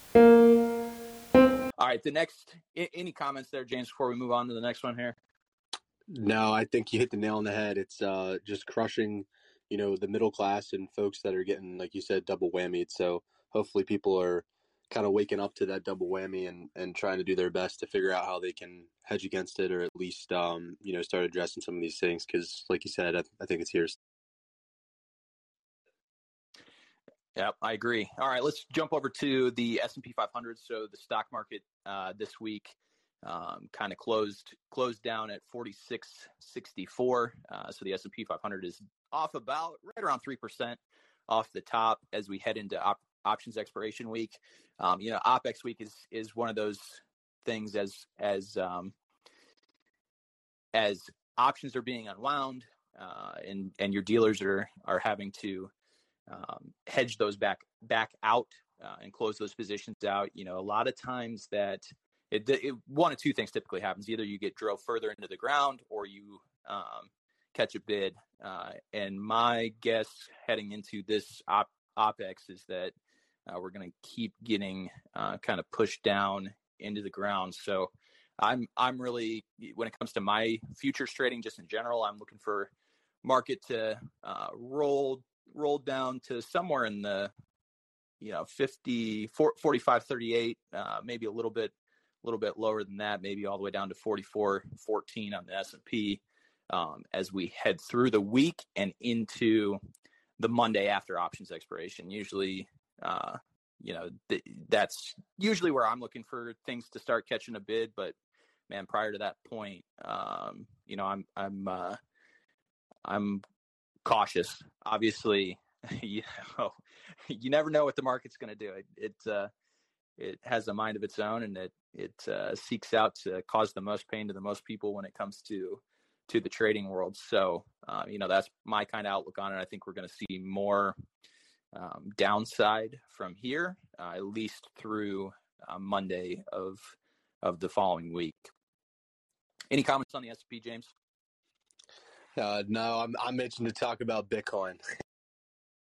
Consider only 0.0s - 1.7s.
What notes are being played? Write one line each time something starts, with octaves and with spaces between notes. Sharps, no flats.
A#3
C4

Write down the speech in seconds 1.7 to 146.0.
all right, the next, any comments there, James, before we move on to the next one here? No, I think you hit the nail on the head. It's uh, just crushing, you know, the middle class and folks that are getting, like you said, double whammied. So hopefully people are kind of waking up to that double whammy and, and trying to do their best to figure out how they can hedge against it or at least, um, you know, start addressing some of these things. Cause like you said, I, I think it's here Yep, I agree. All right, let's jump over to the S and P 500. So the stock market uh, this week um, kind of closed closed down at 4664. Uh, so the S and P 500 is off about right around three percent off the top as we head into op- options expiration week. Um, you know, OPEX week is is one of those things as as um, as options are being unwound uh, and and your dealers are are having to um, hedge those back back out uh, and close those positions out. You know, a lot of times that it, it, one of two things typically happens: either you get drilled further into the ground, or you um, catch a bid. Uh, and my guess heading into this op- opex is that uh, we're going to keep getting uh, kind of pushed down into the ground. So I'm I'm really when it comes to my futures trading, just in general, I'm looking for market to uh, roll roll down to somewhere in the you know 50 45 38 uh, maybe a little bit a little bit lower than that maybe all the way down to 44 14 on the s&p um, as we head through the week and into the monday after options expiration. Usually uh, you know th- that's usually where i'm looking for things to start catching a bid but man prior to that point um, you know i'm i'm uh, i'm cautious obviously you know you never know what the market's going to do it it uh, it has a mind of its own and it it uh, seeks out to cause the most pain to the most people when it comes to to the trading world so uh, you know that's my kind of outlook on it i think we're going to see more um, downside from here, uh, at least through uh, Monday of of the following week. Any comments on the S&P, James? Uh, no, I'm I'm itching to talk about Bitcoin.